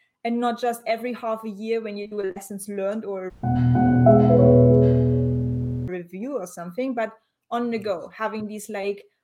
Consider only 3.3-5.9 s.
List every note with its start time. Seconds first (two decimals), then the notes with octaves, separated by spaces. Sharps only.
3.43 E1 F#5
3.75 E1 F#5
4.06 G#3 E5
4.30 B4
4.38 E1 C#5
4.70 G#4